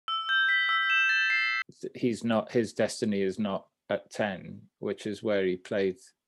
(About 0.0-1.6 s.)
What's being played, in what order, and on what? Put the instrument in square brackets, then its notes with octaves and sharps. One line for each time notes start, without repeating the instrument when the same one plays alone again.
[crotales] E6
G6
B6
E6
E7
A6
C7